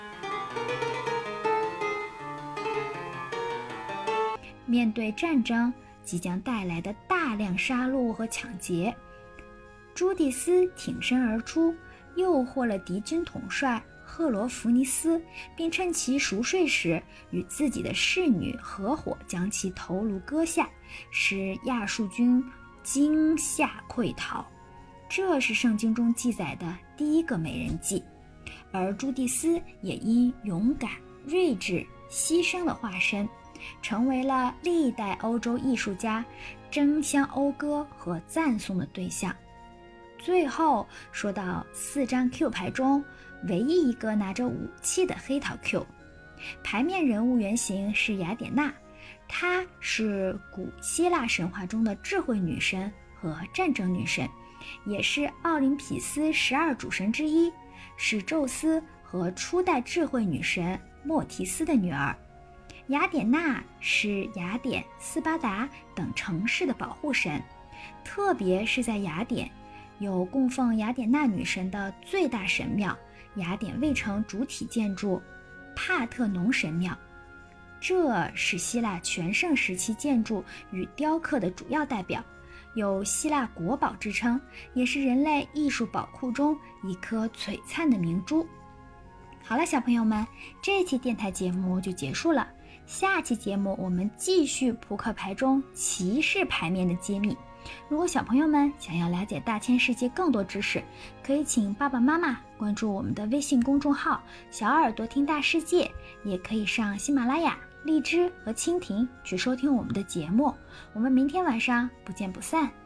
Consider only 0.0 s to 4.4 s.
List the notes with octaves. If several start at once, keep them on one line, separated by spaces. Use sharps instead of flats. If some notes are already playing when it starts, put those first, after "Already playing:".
Already playing: G#3
F3
G4
B2 G#4
B2
A#4
C3 B4
A#4
C3
B4
G#3 A#4
G#3
A2 A4
F3
A2 G#4
A2
D3
D3
G#3 G#4
A4
C#3 G#4
F3
C3
F#3 A#4
B2
A2
G3
A3 A4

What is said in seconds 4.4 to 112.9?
面对战争即将带来的大量杀戮和抢劫，朱蒂斯挺身而出，诱惑了敌军统帅赫罗弗尼斯，并趁其熟睡时与自己的侍女合伙将其头颅割下，使亚述军惊吓溃逃。这是圣经中记载的第一个美人计，而朱蒂斯也因勇敢、睿智、牺牲的化身。成为了历代欧洲艺术家争相讴歌和赞颂的对象。最后说到四张 Q 牌中 唯一一个拿着武器的黑桃 Q，牌面人物原型是雅典娜，她是古希腊神话中的智慧女神和战争女神，也是奥林匹斯十二主神之一，是宙斯和初代智慧女神莫提斯的女儿。雅典娜是雅典、斯巴达等城市的保护神，特别是在雅典，有供奉雅典娜女神的最大神庙——雅典卫城主体建筑帕特农神庙。这是希腊全盛时期建筑与雕刻的主要代表，有“希腊国宝”之称，也是人类艺术宝库中一颗璀璨的明珠。好了，小朋友们，这期电台节目就结束了。下期节目我们继续扑克牌中骑士牌面的揭秘。如果小朋友们想要了解大千世界更多知识，可以请爸爸妈妈关注我们的微信公众号“小耳朵听大世界”，也可以上喜马拉雅、荔枝和蜻蜓去收听我们的节目。我们明天晚上不见不散，